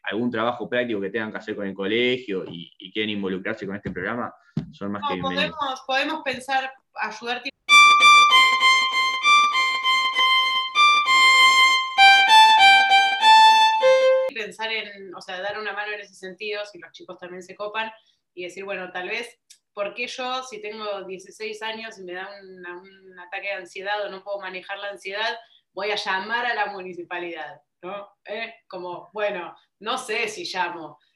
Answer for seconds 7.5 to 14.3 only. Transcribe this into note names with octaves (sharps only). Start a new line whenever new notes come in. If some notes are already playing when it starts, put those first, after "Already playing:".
D6
D6
C6
C6
C6
D6
C6
C6
C6
D6
C6
G5
A5
G5
G5
A5
C5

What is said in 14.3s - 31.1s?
y pensar en, o sea, dar una mano en ese sentido, si los chicos también se copan, y decir, bueno, tal vez, ¿por qué yo, si tengo 16 años y me da un ataque de ansiedad o no puedo manejar la ansiedad, voy a llamar a la municipalidad? ¿no? ¿Eh? Como, bueno, no sé si llamo,